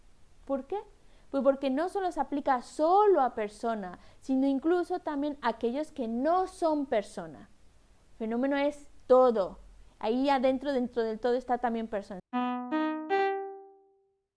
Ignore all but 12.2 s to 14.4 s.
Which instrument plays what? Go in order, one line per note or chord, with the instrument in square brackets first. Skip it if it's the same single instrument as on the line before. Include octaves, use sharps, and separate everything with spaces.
[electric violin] B3
D#4
G4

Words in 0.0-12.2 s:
¿Por qué? Pues porque no solo se aplica solo a persona, sino incluso también a aquellos que no son persona. Fenómeno es todo. Ahí adentro, dentro del todo está también persona.